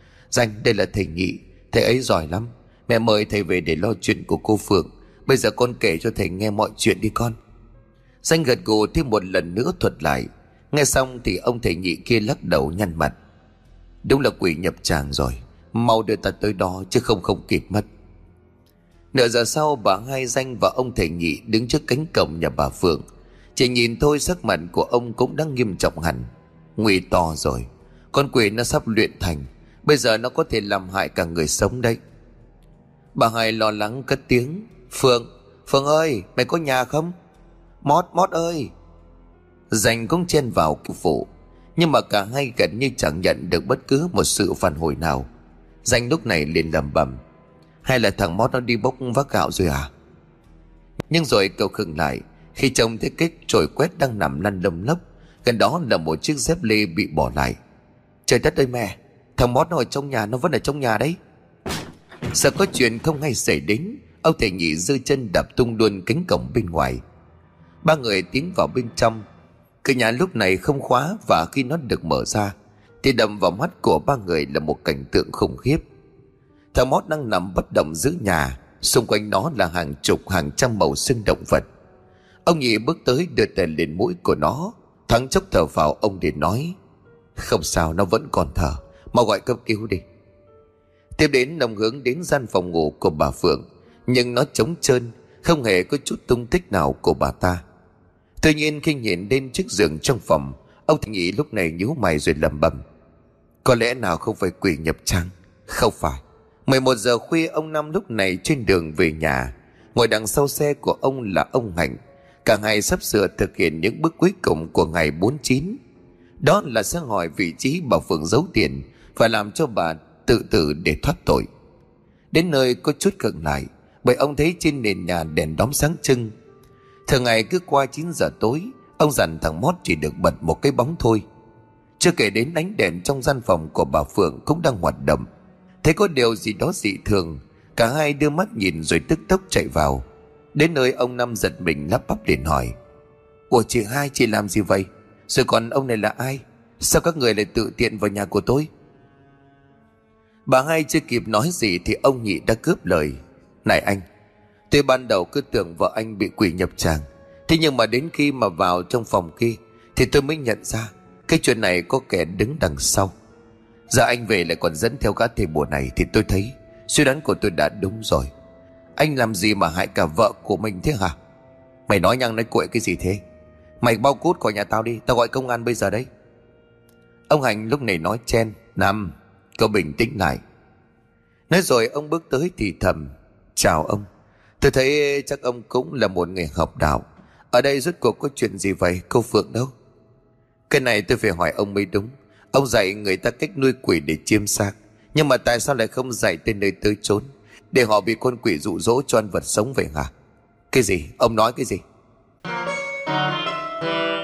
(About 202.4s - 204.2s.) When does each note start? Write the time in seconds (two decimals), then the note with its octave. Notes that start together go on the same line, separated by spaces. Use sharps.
202.45 F3 A#3
202.67 C#5
203.07 D3 F#3 D#4
203.28 F3 F4
203.46 E5
203.81 E3 G3